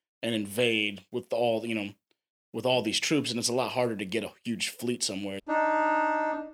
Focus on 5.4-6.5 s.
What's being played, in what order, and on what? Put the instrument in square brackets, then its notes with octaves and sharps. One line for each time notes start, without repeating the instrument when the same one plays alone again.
[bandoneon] D4 D#4